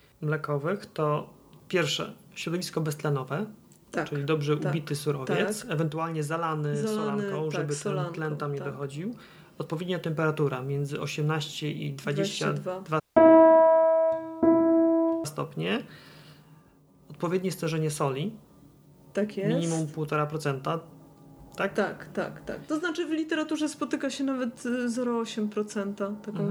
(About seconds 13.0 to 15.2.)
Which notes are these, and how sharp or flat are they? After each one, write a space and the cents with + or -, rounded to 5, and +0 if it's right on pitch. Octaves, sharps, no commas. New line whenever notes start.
E4 -30
E4 -5